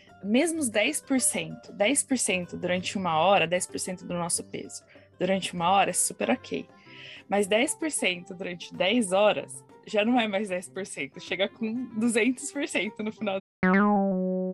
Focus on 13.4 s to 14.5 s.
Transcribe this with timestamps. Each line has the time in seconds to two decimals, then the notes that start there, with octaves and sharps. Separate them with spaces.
13.63 F#3
13.73 G3
13.80 G#3
13.96 G3
14.11 F#3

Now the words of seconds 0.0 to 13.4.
mesmo os 10%, 10% durante uma hora, 10% do nosso peso. Durante uma hora é super ok. Mas 10% durante 10 horas já não é mais 10%, chega com 200% no final